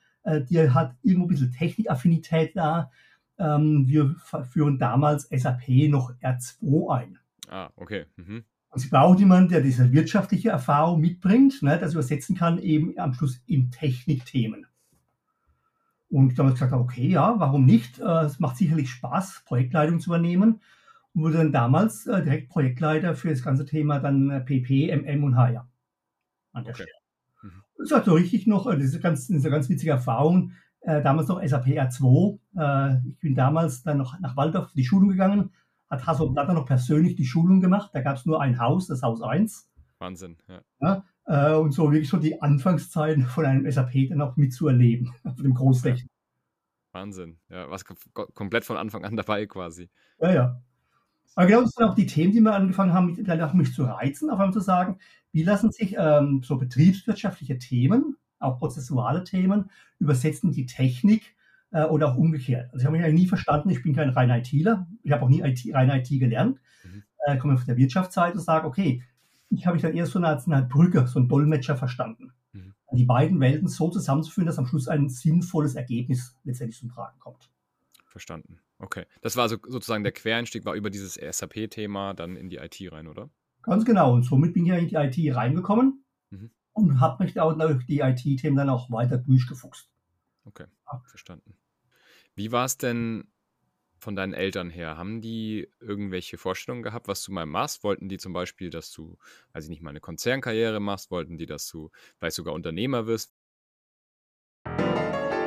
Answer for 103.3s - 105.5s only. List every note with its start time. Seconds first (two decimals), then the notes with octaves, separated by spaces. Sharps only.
104.65 E1
104.78 D3 D#3 F3 G3 B3
104.95 A4 D#5 F5
105.13 C#5
105.30 D#4 F4 G4 A4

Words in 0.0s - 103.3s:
äh, dir hat irgendwo ein bisschen Technikaffinität da. Ähm, wir führen damals SAP noch R2 ein. Ah, okay. Mhm. Und sie braucht jemanden, der diese wirtschaftliche Erfahrung mitbringt, ne, das übersetzen kann eben am Schluss in Technikthemen. Und ich habe gesagt, okay, ja, warum nicht? Äh, es macht sicherlich Spaß, Projektleitung zu übernehmen. Und wurde dann damals äh, direkt Projektleiter für das ganze Thema dann PP, äh, MM und HR an der okay. Stelle. Mhm. Das ist halt so richtig noch, das ist, ganz, das ist eine ganz witzige Erfahrung. Damals noch SAP R2. Äh, ich bin damals dann noch nach Waldorf die Schulung gegangen, hat Hasso Blatter noch persönlich die Schulung gemacht. Da gab es nur ein Haus, das Haus 1. Wahnsinn, ja. ja äh, und so wirklich so die Anfangszeiten von einem SAP dann auch mitzuerleben, auf dem Großrechner. Wahnsinn, ja, was komplett von Anfang an dabei quasi. Ja, ja. Aber genau das sind auch die Themen, die wir angefangen haben, auch mich zu reizen, auf einmal zu sagen, wie lassen sich ähm, so betriebswirtschaftliche Themen, auch prozessuale Themen, übersetzen die Technik äh, oder auch umgekehrt. Also ich habe mich eigentlich nie verstanden, ich bin kein reiner ITler, ich habe auch nie IT, rein IT gelernt, mhm. äh, komme von der Wirtschaftsseite und sage, okay, ich habe mich dann eher so eine Art Brücke, so ein Dolmetscher verstanden. Mhm. Die beiden Welten so zusammenzuführen, dass am Schluss ein sinnvolles Ergebnis letztendlich zum Tragen kommt. Verstanden. Okay. Das war also sozusagen der Quereinstieg, war über dieses SAP-Thema dann in die IT rein, oder? Ganz genau. Und somit bin ich ja in die IT reingekommen mhm. und habe mich da auch durch die IT-Themen dann auch weiter durchgefuchst. Okay, verstanden. Wie war es denn von deinen Eltern her? Haben die irgendwelche Vorstellungen gehabt, was du mal machst? Wollten die zum Beispiel, dass du, weiß ich nicht, mal eine Konzernkarriere machst? Wollten die, dass du vielleicht sogar Unternehmer wirst?